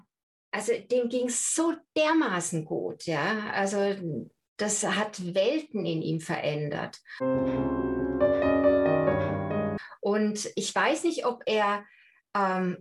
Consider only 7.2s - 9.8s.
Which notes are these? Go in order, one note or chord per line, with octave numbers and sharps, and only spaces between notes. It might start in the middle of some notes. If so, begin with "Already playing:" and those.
Already playing: C3 C5
C#2
C#2
F#3
C#3
F#2 D5
F#2 D#5
F#3 D5
D#3 D#5
G2 C#5
G2
G#3 D#5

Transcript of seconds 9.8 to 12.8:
Und ich weiß nicht, ob er, ähm,